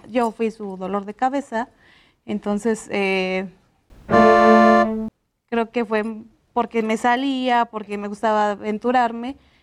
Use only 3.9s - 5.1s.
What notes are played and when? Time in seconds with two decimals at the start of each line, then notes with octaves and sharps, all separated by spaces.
4.12 A3 F4 D5